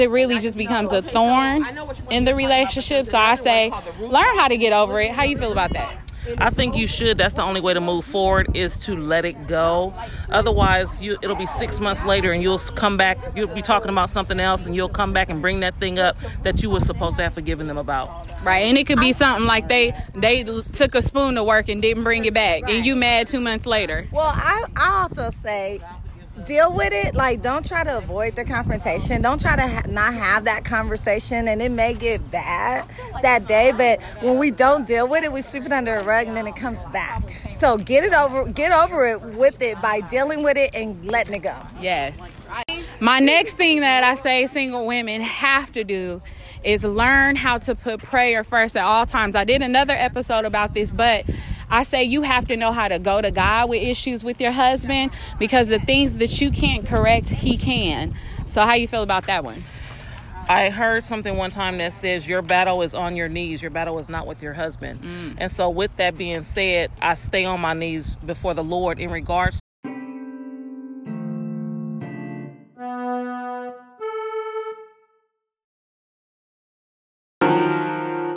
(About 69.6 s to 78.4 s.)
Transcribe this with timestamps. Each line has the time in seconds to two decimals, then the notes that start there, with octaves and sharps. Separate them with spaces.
69.84 C4 C#4 G4 A4 B4 D5
71.06 D#3 F3 A3
72.01 C#3 F3 A3 B3 D4 G4
72.77 B3
74.00 A4
77.41 D#3 F3 F#3 A#4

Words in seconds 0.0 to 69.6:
it really just becomes a thorn in the relationship. So I say, learn how to get over it. How you feel about that? I think you should. That's the only way to move forward is to let it go. Otherwise, you it'll be six months later, and you'll come back. You'll be talking about something else, and you'll come back and bring that thing up that you were supposed to have forgiven them about. Right, and it could be something like they they took a spoon to work and didn't bring it back, and you mad two months later. Well, I, I also say deal with it. Like, don't try to avoid the confrontation. Don't try to ha- not have that conversation, and it may get bad that day. But when we don't deal with it, we sweep it under a rug, and then it comes back. So get it over, get over it with it by dealing with it and letting it go. Yes. My next thing that I say single women have to do is learn how to put prayer first at all times. I did another episode about this, but I say you have to know how to go to God with issues with your husband because the things that you can't correct, he can. So how you feel about that one? I heard something one time that says your battle is on your knees. Your battle is not with your husband. Mm. And so, with that being said, I stay on my knees before the Lord in regards